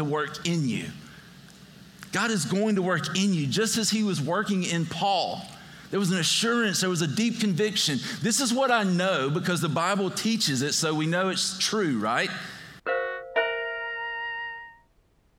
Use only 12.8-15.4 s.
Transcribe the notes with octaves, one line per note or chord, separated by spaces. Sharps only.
F#4 A#4 C5 F5
A#4 E5 G#5 A#5 F#6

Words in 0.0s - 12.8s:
work in you. God is going to work in you just as He was working in Paul. There was an assurance, there was a deep conviction. This is what I know because the Bible teaches it, so we know it's true, right?